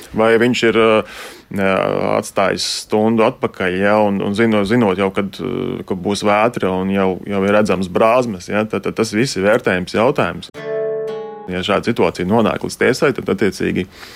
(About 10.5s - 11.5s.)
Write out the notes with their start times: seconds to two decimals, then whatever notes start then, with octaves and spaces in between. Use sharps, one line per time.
10.54 D3 F3 A3 E5
11.07 F#3 G#3 F#4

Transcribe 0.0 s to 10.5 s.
vai viņš ir. uh, jā, Atstājis stundu atpakaļ, ja, un, un zinot, zinot jau, kad, kad būs vētra un jau, jau ir redzams brāzmas. Ja, tad, tad tas viss ir vērtējums jautājums.